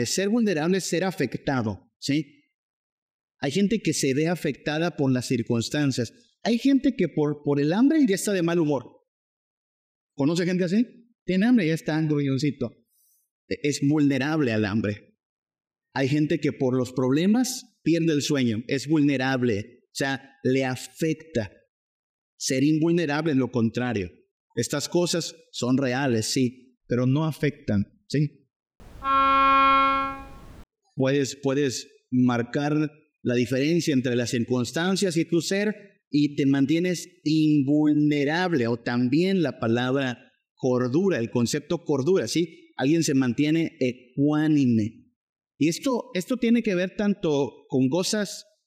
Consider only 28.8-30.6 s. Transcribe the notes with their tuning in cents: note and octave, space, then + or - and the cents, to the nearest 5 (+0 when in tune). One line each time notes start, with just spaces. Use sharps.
C#4 -35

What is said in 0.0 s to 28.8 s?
Ser vulnerable es ser afectado. ¿Sí? Hay gente que se ve afectada por las circunstancias. Hay gente que por, por el hambre ya está de mal humor. ¿Conoce gente así? Tiene hambre ya está grulloncito. Es vulnerable al hambre. Hay gente que por los problemas pierde el sueño, es vulnerable, o sea, le afecta. Ser invulnerable es lo contrario. Estas cosas son reales, sí, pero no afectan, ¿sí?